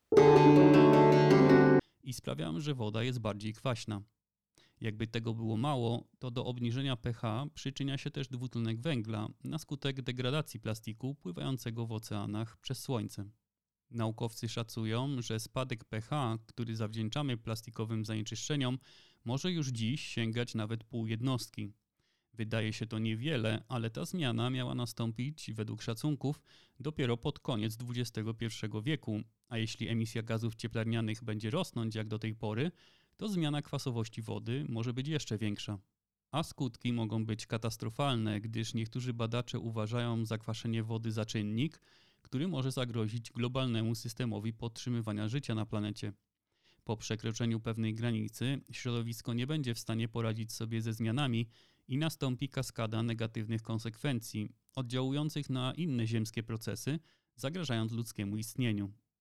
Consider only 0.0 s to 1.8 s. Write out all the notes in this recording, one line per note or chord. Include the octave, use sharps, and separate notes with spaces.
A4
D3 G#4
G4
D3 F#4
D4
F#3 D#4
A3
D3
D3
G3 C#4
C4
C#4 F#4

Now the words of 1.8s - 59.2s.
i sprawiają, że woda jest bardziej kwaśna. Jakby tego było mało, to do obniżenia pH przyczynia się też dwutlenek węgla na skutek degradacji plastiku pływającego w oceanach przez słońce. Naukowcy szacują, że spadek pH, który zawdzięczamy plastikowym zanieczyszczeniom, może już dziś sięgać nawet pół jednostki. Wydaje się to niewiele, ale ta zmiana miała nastąpić, według szacunków, dopiero pod koniec XXI wieku, a jeśli emisja gazów cieplarnianych będzie rosnąć jak do tej pory, to zmiana kwasowości wody może być jeszcze większa. A skutki mogą być katastrofalne, gdyż niektórzy badacze uważają zakwaszenie wody za czynnik, który może zagrozić globalnemu systemowi podtrzymywania życia na planecie. Po przekroczeniu pewnej granicy środowisko nie będzie w stanie poradzić sobie ze zmianami i nastąpi kaskada negatywnych konsekwencji oddziałujących na inne ziemskie procesy, zagrażając ludzkiemu istnieniu.